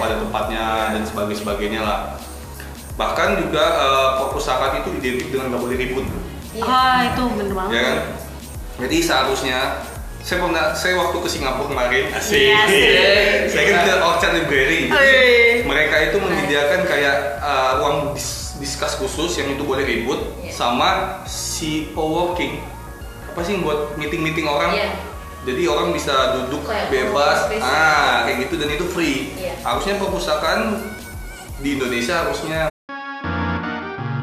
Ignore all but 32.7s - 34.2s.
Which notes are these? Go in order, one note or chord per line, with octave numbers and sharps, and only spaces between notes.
C#4
F2 E3 A#3 C#4 D4
A#3 D4 D#4 F#5
G4
A#2 C#3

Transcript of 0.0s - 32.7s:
Iya. pada tempatnya dan sebagainya sebagainya lah. Bahkan juga eh, perpustakaan itu identik dengan nggak boleh ribut, Iya. Ah, itu bener banget. ya kan? Jadi seharusnya saya pernah saya waktu ke Singapura kemarin asik. Iya, asik. saya kan ke Orchard Library. Mereka itu menyediakan kayak eh, ruang dis- diskus khusus yang itu boleh ribut Iya. sama si co-working. Apa sih buat meeting-meeting orang? Iya. Jadi orang bisa duduk Kayak bebas, ah kayak gitu dan itu free. Iya. Harusnya perpustakaan di Indonesia harusnya